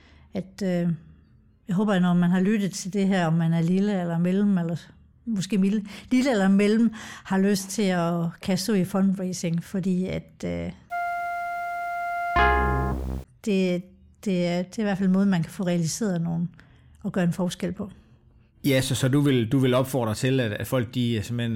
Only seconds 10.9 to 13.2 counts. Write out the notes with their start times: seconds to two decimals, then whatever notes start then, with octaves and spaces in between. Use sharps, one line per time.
10.92 F5
12.36 C2 F4 G#4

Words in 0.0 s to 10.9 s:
at øh, jeg håber, at når man har lyttet til det her, om man er lille eller mellem, eller måske lille eller mellem, har lyst til at kaste ud i fundraising, fordi at, øh,